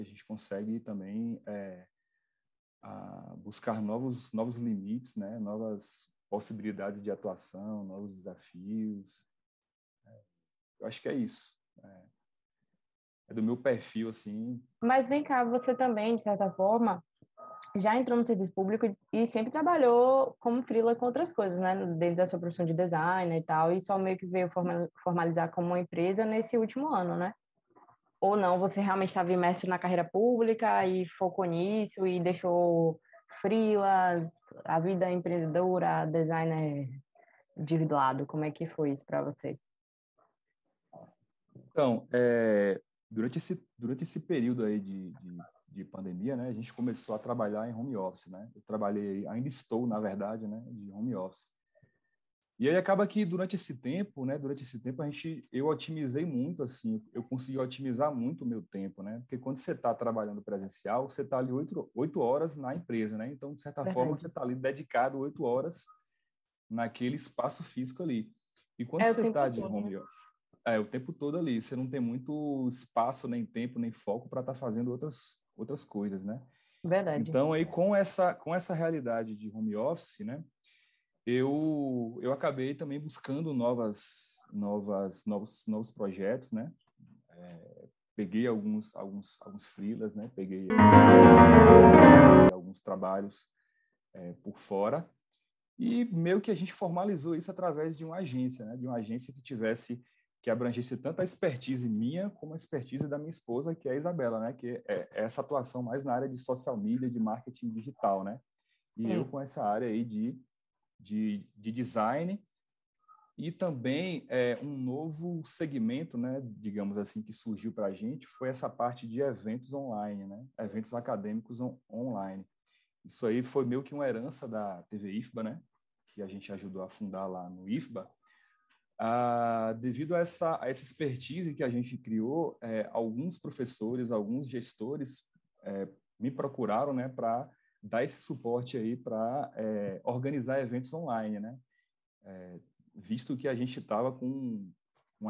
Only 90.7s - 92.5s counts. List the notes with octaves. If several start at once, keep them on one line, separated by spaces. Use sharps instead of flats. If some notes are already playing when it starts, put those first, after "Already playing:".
Already playing: A3 B3
G#2
D#3 A#3 C4
F#3 A#3 C4
E2 A#3
E2 A#3
C#3 A3
F#3 A#3
E2 A#3
D#4
E2 C4 D4
C#3
F#3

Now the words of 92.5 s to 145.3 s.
alguns trabalhos é, por fora e meio que a gente formalizou isso através de uma agência, né? De uma agência que tivesse que abrangesse tanto a expertise minha como a expertise da minha esposa, que é a Isabela, né? Que é, é essa atuação mais na área de social media, de marketing digital, né? E Sim. eu com essa área aí de, de, de design e também é, um novo segmento, né, digamos assim, que surgiu para a gente foi essa parte de eventos online, né, eventos acadêmicos on online. Isso aí foi meio que uma herança da TV IFBA, né, que a gente ajudou a fundar lá no IFBA, ah, devido a essa, a essa expertise que a gente criou, é, alguns professores, alguns gestores é, me procuraram né, para dar esse suporte aí para é, organizar eventos online, né? É, visto que a gente estava com uma